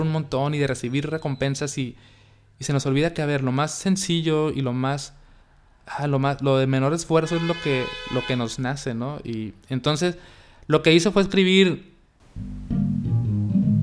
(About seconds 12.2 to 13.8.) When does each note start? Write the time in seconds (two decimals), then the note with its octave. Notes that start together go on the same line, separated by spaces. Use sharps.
12.36 G1
12.70 G#1 D3 G3 A#3
13.04 A1 A#2
13.25 G#2
13.50 G3 G#3 B3
13.62 A2 D3 D#3 G#3